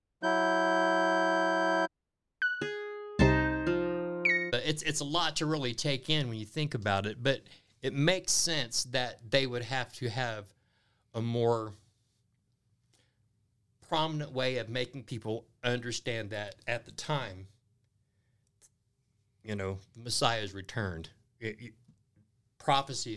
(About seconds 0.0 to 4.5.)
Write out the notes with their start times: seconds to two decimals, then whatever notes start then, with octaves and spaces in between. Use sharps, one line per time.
0.23 F#3 E4 G6
2.42 F#6
2.62 G#4
3.19 C2 C3 D#4 C5 A5
3.67 F3
4.25 A#6 C#7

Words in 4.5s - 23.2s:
a it's it's a lot to really take in when you think about it, but it makes sense that they would have to have a more prominent way of making people understand that at the time you know the messiah is returned. It- it- prophecy